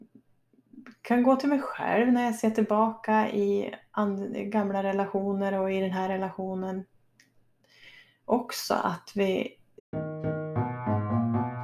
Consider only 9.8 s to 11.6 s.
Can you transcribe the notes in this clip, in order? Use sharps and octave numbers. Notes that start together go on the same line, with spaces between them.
D#3
D#3
B2
G#2
A#2
B2